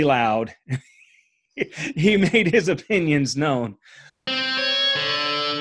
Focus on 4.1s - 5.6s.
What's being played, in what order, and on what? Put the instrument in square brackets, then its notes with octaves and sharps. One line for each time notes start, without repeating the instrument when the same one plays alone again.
[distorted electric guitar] C4
C#5
D3